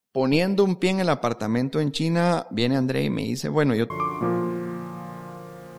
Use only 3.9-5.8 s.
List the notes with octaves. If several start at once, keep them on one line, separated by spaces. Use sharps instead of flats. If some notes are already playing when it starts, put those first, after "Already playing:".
Already playing: F#2 D3 F3 C6 C#6
D6
A#2 F3 A#3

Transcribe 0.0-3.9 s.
Poniendo un pie en el apartamento en China, viene André y me dice, bueno, yo